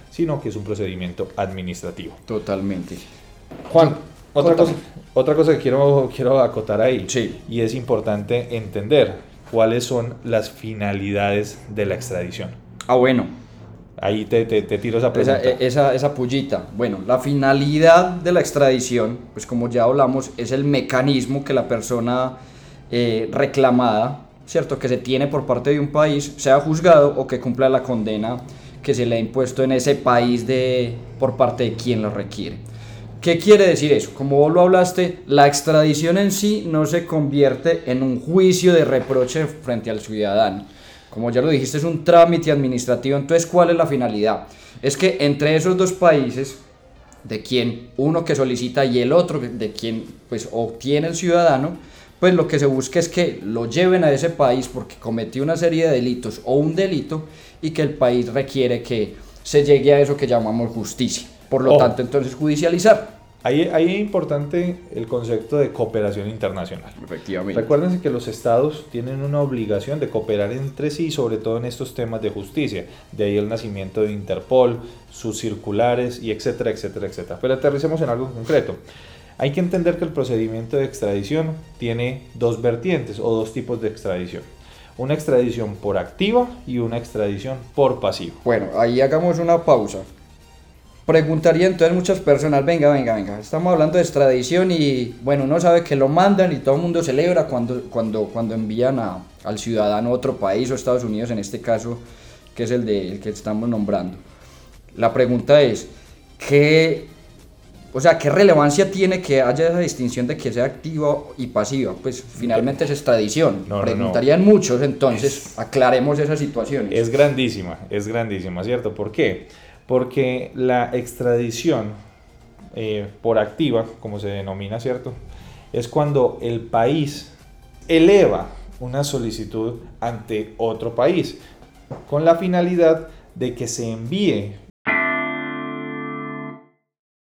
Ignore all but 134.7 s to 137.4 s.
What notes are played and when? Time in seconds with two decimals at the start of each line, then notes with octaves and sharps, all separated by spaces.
134.87 D3 A3 C4 D4 F4 E5